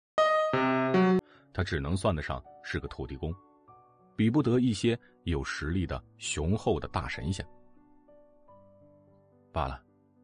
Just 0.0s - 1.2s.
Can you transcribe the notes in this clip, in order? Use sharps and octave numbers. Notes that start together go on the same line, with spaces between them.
D#5
C3
F#3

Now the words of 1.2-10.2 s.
他只能算得上是个土地公。比不得一些有实力的雄厚的大神仙。罢了，